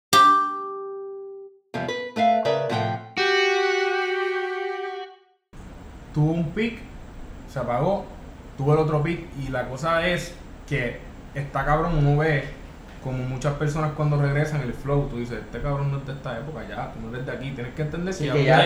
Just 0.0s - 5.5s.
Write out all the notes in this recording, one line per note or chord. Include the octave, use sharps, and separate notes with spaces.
G4
E2 C3 F3 G3
B4
A3 B4 E5 F5
C#3 A#4 B4 D5 E5
A2 C3 F3 E4 F#5 G5
F#4 G4